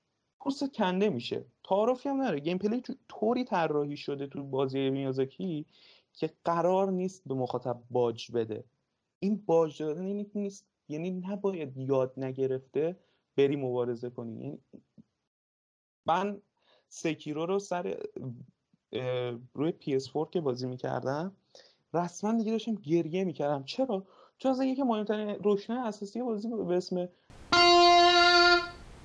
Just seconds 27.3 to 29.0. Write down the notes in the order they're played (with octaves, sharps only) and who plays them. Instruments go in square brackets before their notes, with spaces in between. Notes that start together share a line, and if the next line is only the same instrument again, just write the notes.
[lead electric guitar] F4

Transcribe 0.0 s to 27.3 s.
پوست کنده میشه. تعارفی هم نره gameplay طوری طراحی شده تو بازی میازاکی که قرار نیست به مخاطب باج بده. این باج دادن این نیست یعنی نباید یاد نگرفته بری مبارزه کنی. یعنی من Sekiro رو سر روی PS4 که بازی می‌کردم رسما دیگه داشتم گریه می‌کردم. چرا؟ چون از که مهمترین روشنه اساسی بازی به اسم